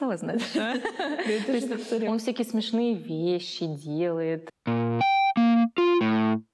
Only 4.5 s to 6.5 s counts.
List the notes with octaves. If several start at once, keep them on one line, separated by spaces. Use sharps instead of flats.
A#2
G5
A#3
F4
A2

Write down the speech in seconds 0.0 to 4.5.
слова знаешь? Он всякие смешные вещи делает,